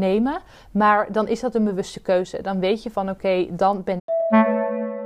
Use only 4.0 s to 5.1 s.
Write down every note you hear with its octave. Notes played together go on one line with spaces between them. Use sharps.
E5
D#5
A3 C#5
B4